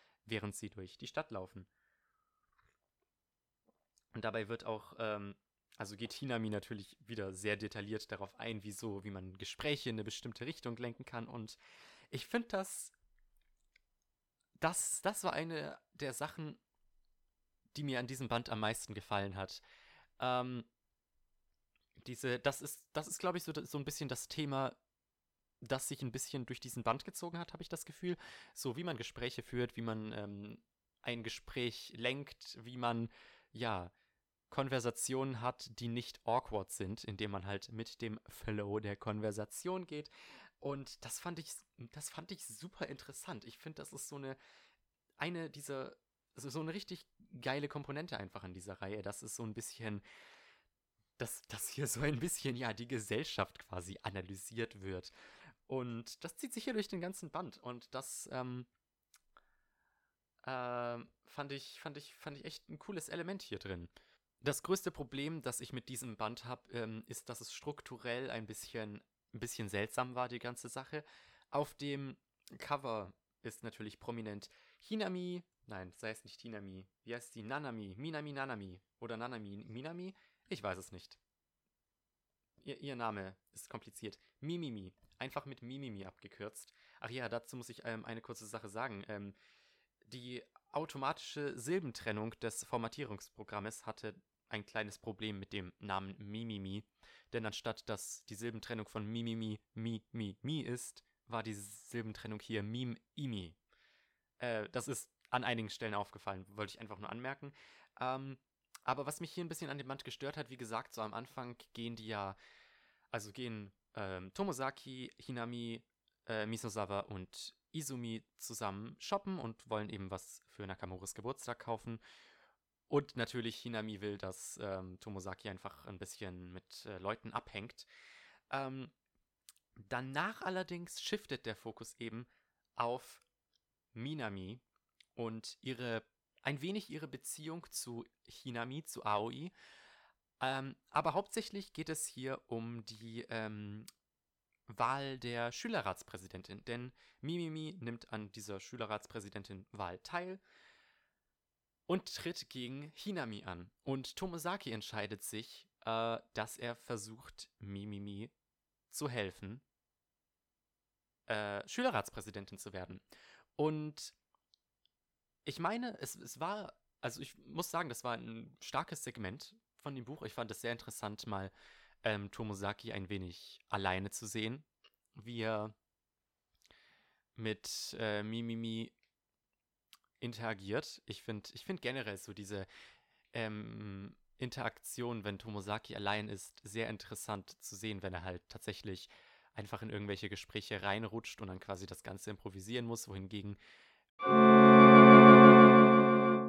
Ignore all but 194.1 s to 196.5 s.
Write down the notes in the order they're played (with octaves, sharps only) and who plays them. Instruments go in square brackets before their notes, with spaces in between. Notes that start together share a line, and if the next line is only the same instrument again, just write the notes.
[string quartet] C#3 A3 F#4 C5 D6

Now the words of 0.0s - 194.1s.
während sie durch die Stadt laufen. Und dabei wird auch ähm, also geht Hinami natürlich wieder sehr detailliert darauf ein, wieso, wie man Gespräche in eine bestimmte Richtung lenken kann. Und ich finde das, das, das war eine der Sachen, die mir an diesem Band am meisten gefallen hat. Ähm, diese, das ist, das ist, glaube ich, so, so ein bisschen das Thema, das sich ein bisschen durch diesen Band gezogen hat, habe ich das Gefühl. So wie man Gespräche führt, wie man ähm, ein Gespräch lenkt, wie man, ja, Konversationen hat, die nicht awkward sind, indem man halt mit dem Flow der Konversation geht. Und das fand ich, das fand ich super interessant. Ich finde, das ist so eine, eine dieser, so eine richtig geile Komponente einfach in dieser Reihe. Das ist so ein bisschen, dass, dass hier so ein bisschen, ja, die Gesellschaft quasi analysiert wird. Und das zieht sich hier durch den ganzen Band. Und das, ähm, äh, fand ich, fand ich, fand ich echt ein cooles Element hier drin. Das größte Problem, das ich mit diesem Band habe, ähm, ist, dass es strukturell ein bisschen, ein bisschen seltsam war, die ganze Sache. Auf dem Cover ist natürlich prominent Hinami, nein, sei es nicht Hinami, wie heißt sie? Nanami, Minami Nanami oder Nanami Minami? Ich weiß es nicht. Ihr, ihr Name ist kompliziert. Mimimi, einfach mit Mimimi abgekürzt. Ach ja, dazu muss ich ähm, eine kurze Sache sagen. Ähm, die automatische Silbentrennung des Formatierungsprogrammes hatte ein kleines Problem mit dem Namen Mimimi, denn anstatt dass die Silbentrennung von Mimimi Mi Mi Mi ist, war die Silbentrennung hier Mim Imi. Äh, das ist an einigen Stellen aufgefallen, wollte ich einfach nur anmerken. Ähm, aber was mich hier ein bisschen an dem Band gestört hat, wie gesagt, so am Anfang gehen die ja, also gehen ähm, Tomosaki, Hinami, äh, Misosawa und Izumi zusammen shoppen und wollen eben was für Nakamures Geburtstag kaufen. Und natürlich Hinami will, dass ähm, Tomosaki einfach ein bisschen mit äh, Leuten abhängt. Ähm, danach allerdings shiftet der Fokus eben auf Minami und ihre ein wenig ihre Beziehung zu Hinami, zu Aoi. Ähm, aber hauptsächlich geht es hier um die ähm, Wahl der Schülerratspräsidentin, denn Mimimi nimmt an dieser Schülerratspräsidentin-Wahl teil und tritt gegen Hinami an. Und Tomosaki entscheidet sich, äh, dass er versucht, Mimimi zu helfen, äh, Schülerratspräsidentin zu werden. Und ich meine, es, es war, also ich muss sagen, das war ein starkes Segment von dem Buch. Ich fand es sehr interessant, mal ähm, Tomosaki ein wenig alleine zu sehen, wie er mit äh, Mimimi interagiert. Ich finde ich find generell so diese ähm, Interaktion, wenn Tomosaki allein ist, sehr interessant zu sehen, wenn er halt tatsächlich einfach in irgendwelche Gespräche reinrutscht und dann quasi das Ganze improvisieren muss, wohingegen